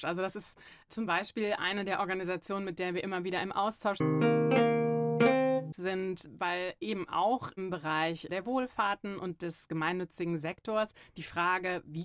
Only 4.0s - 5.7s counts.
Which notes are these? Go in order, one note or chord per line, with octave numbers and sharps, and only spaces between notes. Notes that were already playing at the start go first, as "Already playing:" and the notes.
Already playing: C3 D#3
A#3
C4
A#3
A#3
C4